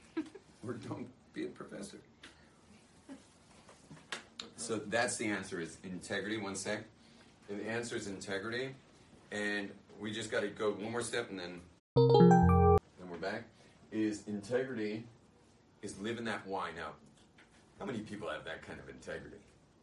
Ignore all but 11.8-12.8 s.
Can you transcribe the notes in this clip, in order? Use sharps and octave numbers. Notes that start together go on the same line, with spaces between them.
C3 A#4
A#4
G#4
F3
G5
F2
D6